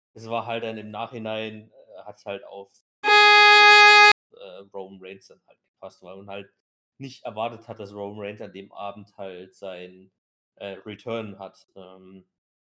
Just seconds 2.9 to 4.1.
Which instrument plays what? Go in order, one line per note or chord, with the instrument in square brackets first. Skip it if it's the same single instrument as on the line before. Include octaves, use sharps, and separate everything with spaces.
[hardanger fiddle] G#4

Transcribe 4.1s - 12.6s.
äh, Roman Reigns dann halt gepasst, weil man halt nicht erwartet hat, dass Roman Reigns an dem Abend halt sein äh, Return hat. Ähm,